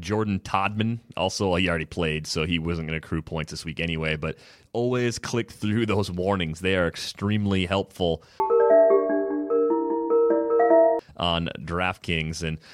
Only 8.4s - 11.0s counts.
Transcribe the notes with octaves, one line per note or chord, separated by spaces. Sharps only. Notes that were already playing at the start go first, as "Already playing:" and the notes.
Already playing: G4 A5
A#4
D5
D4 E5
G4
D4
D4
A#4
E4
E4
A#4
E4 D5
A#4
F5
E4 E5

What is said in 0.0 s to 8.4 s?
Jordan Todman, also he already played, so he wasn't going to accrue points this week anyway. But always click through those warnings; they are extremely helpful